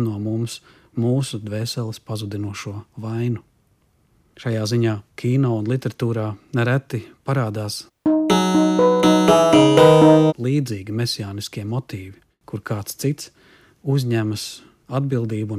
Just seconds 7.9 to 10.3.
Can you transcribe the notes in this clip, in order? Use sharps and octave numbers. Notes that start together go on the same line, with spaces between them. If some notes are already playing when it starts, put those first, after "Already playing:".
D#4
F#3 G#4
D#4
B4
F#3 D#4
E3 G#4
C#3 D#4
D#3 B4
D#4